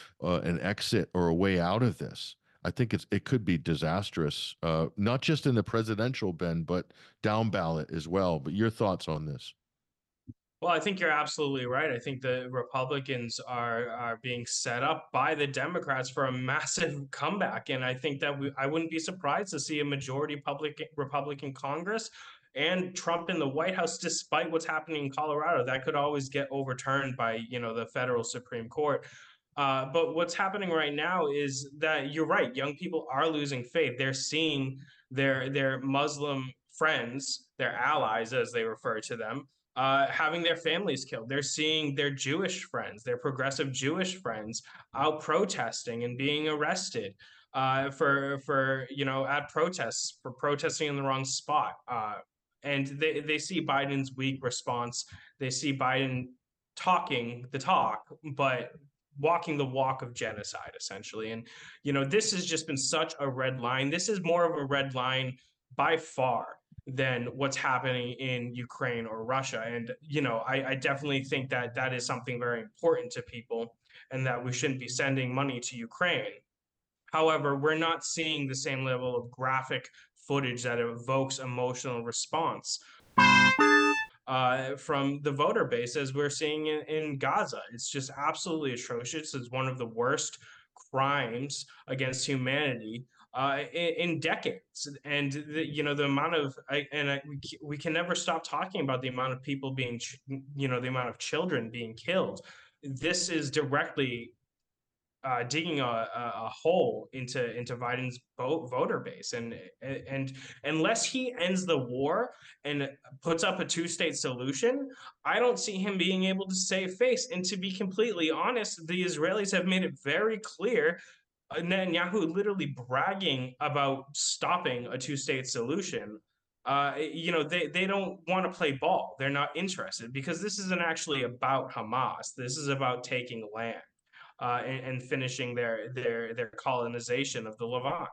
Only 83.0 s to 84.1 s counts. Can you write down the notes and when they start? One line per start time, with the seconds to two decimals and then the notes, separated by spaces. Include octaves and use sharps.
83.17 G2 B2 C5 B5
83.59 D4 G#4 A5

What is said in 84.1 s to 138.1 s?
uh, from the voter base as we're seeing in, in Gaza. It's just absolutely atrocious. It's one of the worst crimes against humanity uh, in, in, decades. And the, you know the amount of I, and I, we we can never stop talking about the amount of people being you know the amount of children being killed. This is directly uh, digging a, a, hole into into Biden's voter base, and and unless he ends the war and puts up a two state solution, I don't see him being able to save face. And to be completely honest, the Israelis have made it very clear. Uh, Netanyahu literally bragging about stopping a two state solution. Uh, you know, they, they don't want to play ball. They're not interested because this isn't actually about Hamas. This is about taking land uh, and, and, finishing their their their colonization of the Levant.